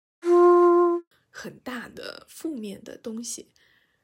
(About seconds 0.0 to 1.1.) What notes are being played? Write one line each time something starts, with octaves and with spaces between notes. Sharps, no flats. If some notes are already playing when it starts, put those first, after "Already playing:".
F4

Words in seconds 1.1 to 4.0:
很大的负面的东西，